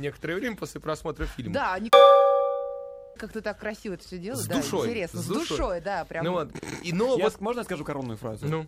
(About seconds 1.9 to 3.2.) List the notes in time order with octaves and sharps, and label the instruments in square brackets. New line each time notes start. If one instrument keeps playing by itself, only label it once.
[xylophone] B4 C#5 G5 D6